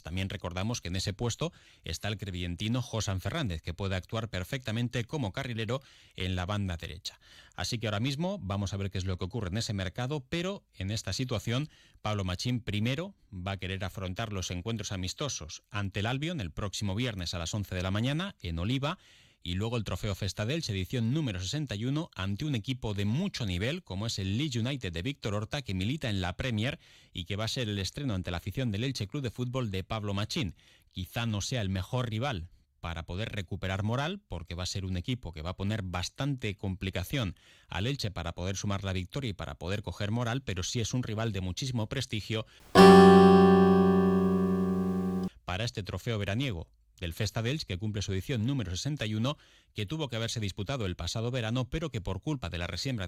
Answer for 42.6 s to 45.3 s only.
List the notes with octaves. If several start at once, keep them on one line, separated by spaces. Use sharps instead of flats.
F#2 G3